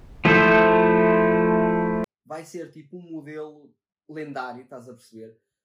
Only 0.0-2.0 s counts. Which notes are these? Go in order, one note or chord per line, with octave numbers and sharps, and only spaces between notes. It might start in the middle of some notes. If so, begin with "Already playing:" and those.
F3 A3 E4 A4 C5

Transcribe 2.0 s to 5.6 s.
vai ser tipo um modelo lendário, estás a perceber?